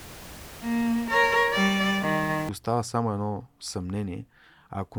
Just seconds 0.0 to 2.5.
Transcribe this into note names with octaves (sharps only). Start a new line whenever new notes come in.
A#3
A#4 C#5
G3 D5
D#3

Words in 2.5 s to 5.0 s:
остава само едно съмнение, а ако